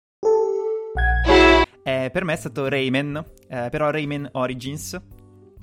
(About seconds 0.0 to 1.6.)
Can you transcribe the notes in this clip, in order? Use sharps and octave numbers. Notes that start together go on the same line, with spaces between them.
G4 A4
A#1 F#5 G#6
E4 F#4 G#4 C#5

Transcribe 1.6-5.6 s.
è, per me è stato Rayman, eh, però Rayman Origins.